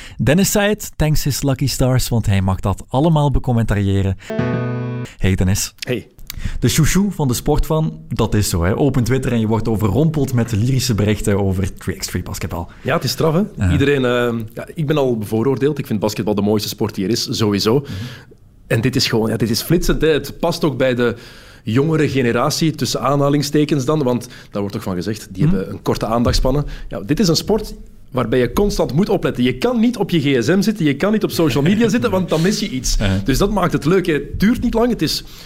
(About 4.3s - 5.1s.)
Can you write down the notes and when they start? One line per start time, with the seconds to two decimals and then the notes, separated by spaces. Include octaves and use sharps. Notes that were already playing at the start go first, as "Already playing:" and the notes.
Already playing: A3 F#4
4.39 B2
4.53 B2